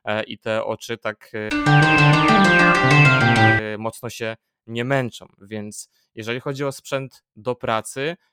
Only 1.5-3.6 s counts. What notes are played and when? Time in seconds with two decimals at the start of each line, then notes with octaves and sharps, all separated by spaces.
1.51 D4
1.66 D3 G4
1.82 D#3 C5
1.97 D3 D4
2.13 D#3 D4
2.28 A3 G4
2.36 G3
2.44 F3 C5
2.59 D4
2.75 G4
2.84 C3
2.91 D3 C5
3.05 C3 F5
3.21 A#2 G4
3.36 A2 G4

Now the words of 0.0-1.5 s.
i te oczy tak